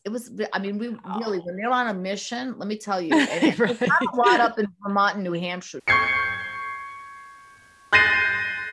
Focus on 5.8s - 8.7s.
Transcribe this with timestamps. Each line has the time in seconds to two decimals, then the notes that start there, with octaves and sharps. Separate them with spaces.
5.88 C#6 G6 G#6 C7 C#7
7.93 F#6 G6 A6 A#6 C7 D#7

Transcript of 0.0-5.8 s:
It was, I mean, we really, when they're on a mission, let me tell you, right. a lot up in Vermont and New Hampshire.